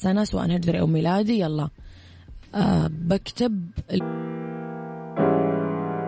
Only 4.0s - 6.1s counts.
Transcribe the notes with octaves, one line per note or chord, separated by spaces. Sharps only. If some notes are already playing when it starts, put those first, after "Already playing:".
Already playing: E3 A#3 E4 G4
G#2 E3 G3 C#4 E4